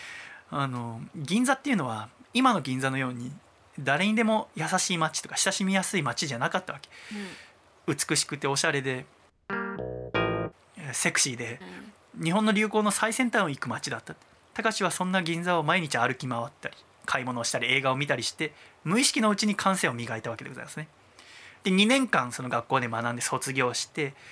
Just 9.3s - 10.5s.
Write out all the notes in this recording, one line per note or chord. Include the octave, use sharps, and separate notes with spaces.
G3 A#3
B1
A1 A2 F3 A#4 G#5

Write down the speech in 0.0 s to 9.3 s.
うん。あの銀座っていうのは今の銀座のように誰にでも優しい街とか親しみやすい街じゃなかったわけ。美しくておしゃれで